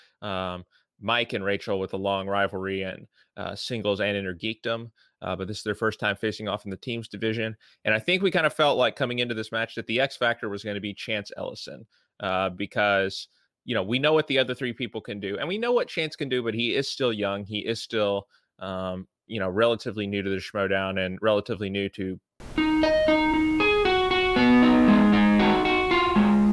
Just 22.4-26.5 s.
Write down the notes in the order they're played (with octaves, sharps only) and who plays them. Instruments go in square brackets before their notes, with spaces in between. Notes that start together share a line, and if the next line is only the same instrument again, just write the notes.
[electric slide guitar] D#4
D#5
D#4
D#4
G#4
F#4
F#4
B3
D#4
G#3
D#4
F#4
F#4
F4
G#3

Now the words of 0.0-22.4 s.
Um, Mike and Rachel with a long rivalry and uh, singles and inner geekdom. Uh, but this is their first time facing off in the teams division. And I think we kind of felt like coming into this match that the X factor was going to be Chance Ellison uh, because, you know, we know what the other three people can do and we know what Chance can do, but he is still young. He is still, um, you know, relatively new to the Schmoedown and relatively new to